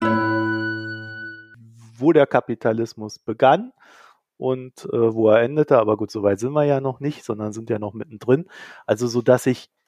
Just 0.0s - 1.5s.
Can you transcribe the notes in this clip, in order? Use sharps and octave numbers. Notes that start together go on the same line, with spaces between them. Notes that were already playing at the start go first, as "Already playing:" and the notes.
A2 E4 C#5 F#6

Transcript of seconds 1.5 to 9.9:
wo der Kapitalismus begann und äh, wo er endete. Aber gut, so weit sind wir ja noch nicht, sondern sind ja noch mittendrin. Also so, dass ich